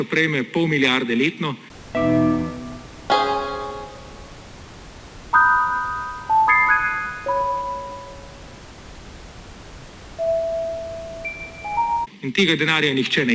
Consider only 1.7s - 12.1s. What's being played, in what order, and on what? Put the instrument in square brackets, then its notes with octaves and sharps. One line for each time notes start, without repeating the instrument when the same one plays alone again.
[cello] E2 B2 [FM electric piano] B3 D6 [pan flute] D#4 [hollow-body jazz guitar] E5
[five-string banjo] C#4 G#4 C5
[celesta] A#5 B5 D#6 F#6 G6
A5
B5 D#6 G#6 A6 C7 C#7
D#6 F#6 G#6 D#7
C#5 B5
E5
D7
G#5
A#5